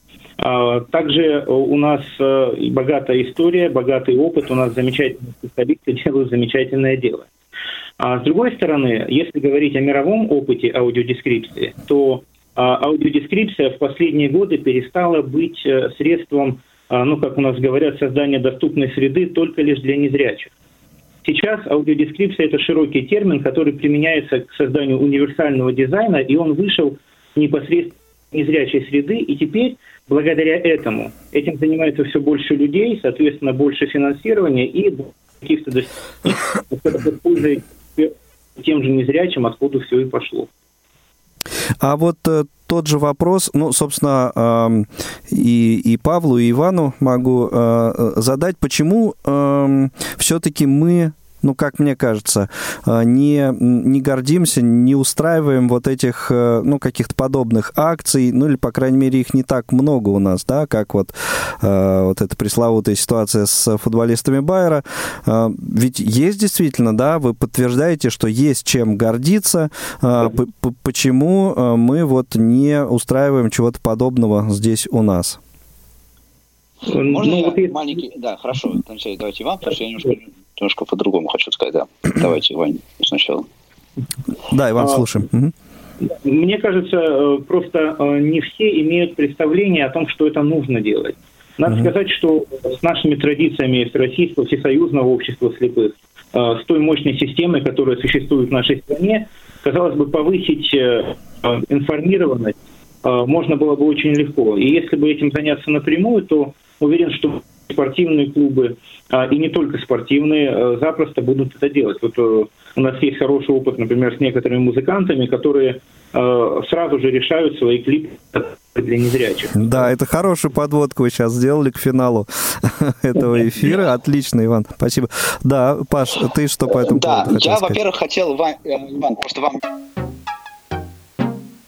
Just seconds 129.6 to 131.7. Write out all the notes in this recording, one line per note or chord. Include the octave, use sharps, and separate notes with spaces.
C#4 D#5 E5
D#2 C3 F#3
G#5 A#5 D6 E6
G#5
F2 D#3 F#4 G5
C3 F3 G3 G#3 A#3 C4